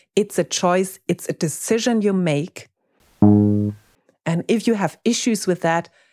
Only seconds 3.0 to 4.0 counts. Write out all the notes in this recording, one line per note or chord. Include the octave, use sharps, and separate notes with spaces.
G#2